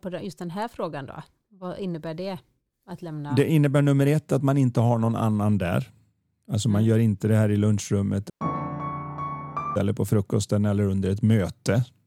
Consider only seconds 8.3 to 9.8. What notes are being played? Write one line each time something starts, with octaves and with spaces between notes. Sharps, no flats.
F#1 F2 D3 C#6
C#6
C#6
D6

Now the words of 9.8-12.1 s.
eller på frukosten eller under ett möte